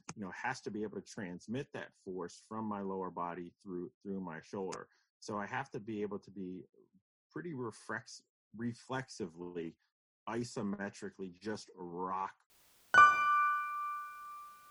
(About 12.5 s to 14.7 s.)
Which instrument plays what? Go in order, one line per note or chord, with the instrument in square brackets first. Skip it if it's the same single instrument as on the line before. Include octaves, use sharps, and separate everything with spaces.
[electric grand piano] D6 F#6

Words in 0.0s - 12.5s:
you know, has to be able to transmit that force from my lower body through through my shoulder. So I have to be able to be pretty reflex reflexively isometrically just rock